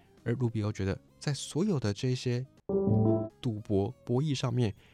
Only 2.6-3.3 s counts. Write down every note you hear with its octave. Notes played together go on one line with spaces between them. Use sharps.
G3
A2
E4